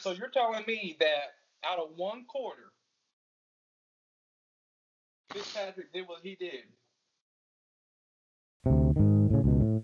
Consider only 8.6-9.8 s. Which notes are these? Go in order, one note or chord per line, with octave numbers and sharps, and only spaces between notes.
D2 C3
G#2 D#3
A2 C#3
C#2 B2
A2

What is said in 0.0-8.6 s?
So you're telling me that out of one quarter, Fitzpatrick did what he did.